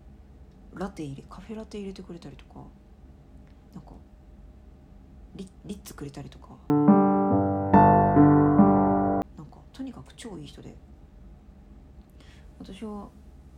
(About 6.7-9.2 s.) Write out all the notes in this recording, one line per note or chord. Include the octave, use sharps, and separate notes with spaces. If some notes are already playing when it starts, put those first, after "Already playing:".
Already playing: D3
G3
G2
G1 A5
D3
G3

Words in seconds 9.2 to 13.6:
なんかとにかく超いい人で。私は